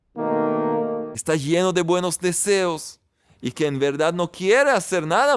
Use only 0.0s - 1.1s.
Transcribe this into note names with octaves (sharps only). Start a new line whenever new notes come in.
B2 D#3 A3 A#3